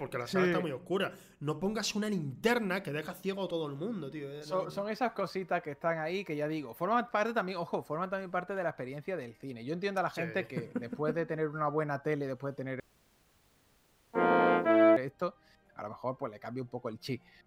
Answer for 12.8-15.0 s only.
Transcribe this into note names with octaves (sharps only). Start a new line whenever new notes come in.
F2 G#2 B2 F3 A#3
A2 A3 E4